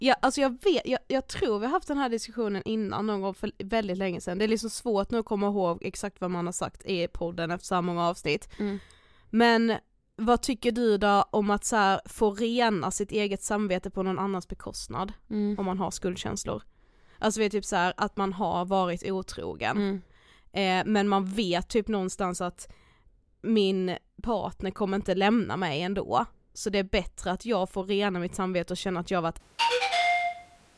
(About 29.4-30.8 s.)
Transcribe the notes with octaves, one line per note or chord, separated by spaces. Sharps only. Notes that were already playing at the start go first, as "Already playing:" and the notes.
A#5
B4
G5
F5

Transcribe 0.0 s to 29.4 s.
Ja, alltså jag vet, jag, jag tror vi har haft den här diskussionen innan någon gång för väldigt länge sedan. Det är liksom svårt nu att komma ihåg exakt vad man har sagt i podden efter så här många avsnitt. Mm. Men vad tycker du då om att så här, få rena sitt eget samvete på någon annans bekostnad? Mm. Om man har skuldkänslor? Alltså vet typ så här, att man har varit otrogen. Eh, men man vet typ någonstans att min partner kommer inte lämna mig ändå. Så det är bättre att jag får rena mitt samvete och känna att jag varit